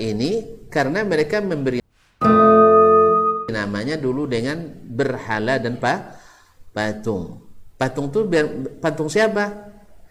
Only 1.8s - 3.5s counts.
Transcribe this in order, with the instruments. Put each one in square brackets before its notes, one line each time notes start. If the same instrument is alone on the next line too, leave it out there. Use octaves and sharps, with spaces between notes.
[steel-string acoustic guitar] F2 A3 [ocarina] D#6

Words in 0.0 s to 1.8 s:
ini karena mereka memberi